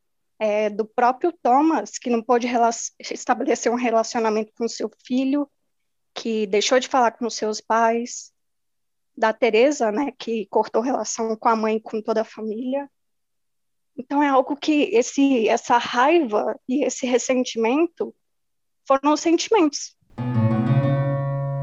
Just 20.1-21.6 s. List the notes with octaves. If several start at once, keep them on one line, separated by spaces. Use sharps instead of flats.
B2
A2
B2
C#3
C#3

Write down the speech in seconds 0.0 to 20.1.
é, do próprio Thomas, que não pôde estabelecer um relacionamento com seu filho, que deixou de falar com seus pais, da Teresa, né, que cortou relação com a mãe com toda a família, então é algo que esse essa raiva e esse ressentimento foram os sentimentos